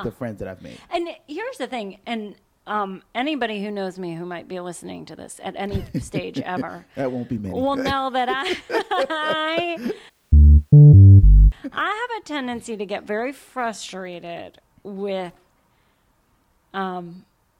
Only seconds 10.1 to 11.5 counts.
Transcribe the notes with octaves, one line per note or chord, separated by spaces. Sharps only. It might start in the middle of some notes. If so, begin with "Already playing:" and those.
D2
D3
G2
G1